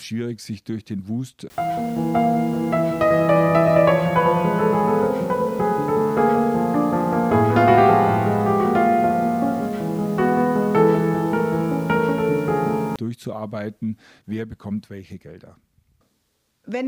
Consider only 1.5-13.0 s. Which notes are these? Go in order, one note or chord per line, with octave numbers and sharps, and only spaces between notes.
E3 F5
A#3
E3
A#3 F5
E3
E3
E3 E5
E3
D#5
E3
E3 D5
E3
E5
E3 D#5
D5
F3 C#5
F3
B4
F3
G#3
G#3 A4
G#4
B3 A4
C4 A#4
F#3
B4
A3
F#3 G#4
D3
A4
A3
A#3 G#4
A#3
F3
D4
F3
A#3
A2 G#4
B3
F4
G#3 F#4
G4
F3 G#4
A2
G#3
F3 G4
A#3 F#4
F4
F3
F3 F4
A#3
C#4
G#3
E3
G#3
B3 F#4
B3
G#3
E3 A4
E3
E3
A3 A#4
E3
C#4
A3 A#4
C#4
A4
D3
F3 G#4
A3